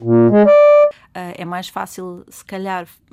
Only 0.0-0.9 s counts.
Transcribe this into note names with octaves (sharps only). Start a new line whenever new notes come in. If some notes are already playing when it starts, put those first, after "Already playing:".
A#2
G#3
D5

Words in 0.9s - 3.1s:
uh, é mais fácil, se calhar,